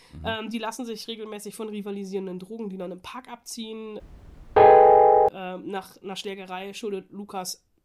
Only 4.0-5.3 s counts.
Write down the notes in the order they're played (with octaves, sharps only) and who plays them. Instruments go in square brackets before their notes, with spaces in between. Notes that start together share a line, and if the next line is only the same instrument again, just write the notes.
[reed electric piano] G#4 A4 B4 D#5 G5 G#5